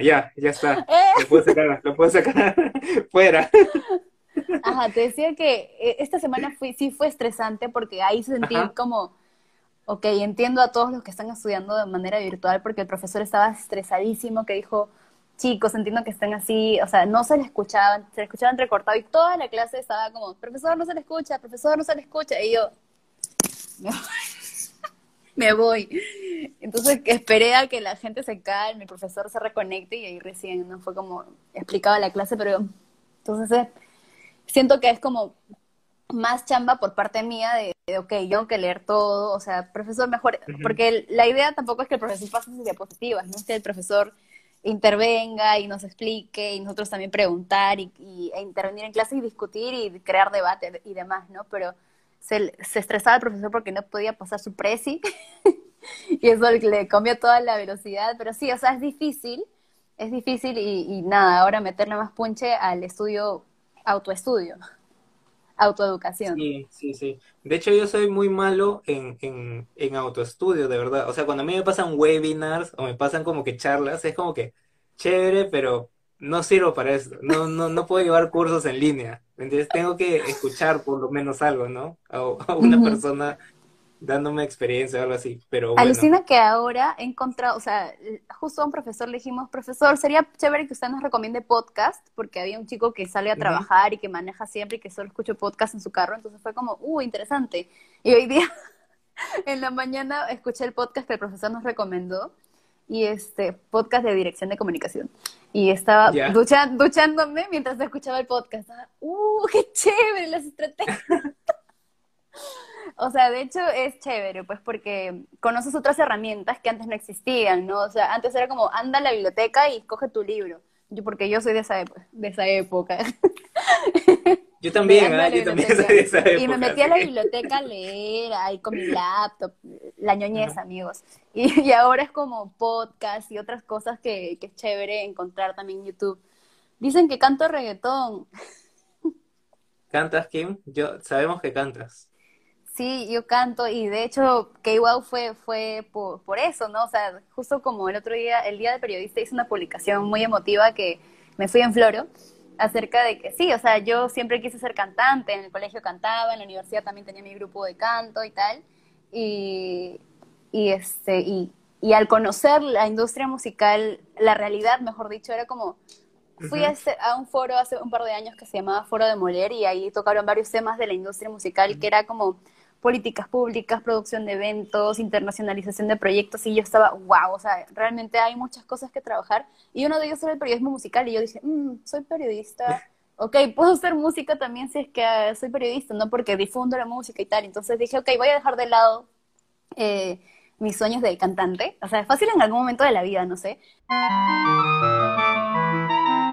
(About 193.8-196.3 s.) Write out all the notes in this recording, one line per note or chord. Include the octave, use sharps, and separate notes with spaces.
B3 C6
A#5
G3 B5
D#4 C6
D#3 D6
E6
D#3 D#6
A#2 E6
A3 D#6
A3 D6
A3
E3 B5
E4
E4 A#5
B5
C4 A#5